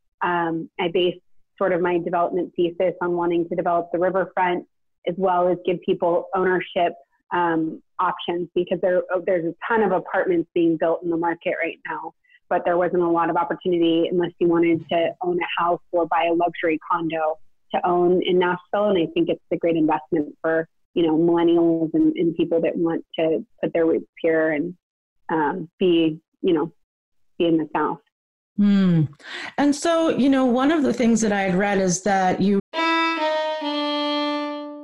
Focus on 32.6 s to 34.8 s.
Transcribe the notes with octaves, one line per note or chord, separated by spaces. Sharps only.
E4
D#4
D4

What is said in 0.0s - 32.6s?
um, I based sort of my development thesis on wanting to develop the riverfront as well as give people ownership um, options because there, there's a ton of apartments being built in the market right now, but there wasn't a lot of opportunity unless you wanted to own a house or buy a luxury condo to own in Nashville. And I think it's a great investment for, you know, millennials and, and people that want to put their roots here and um, be, you know, be in the South. Hmm. And so, you know, one of the things that I had read is that you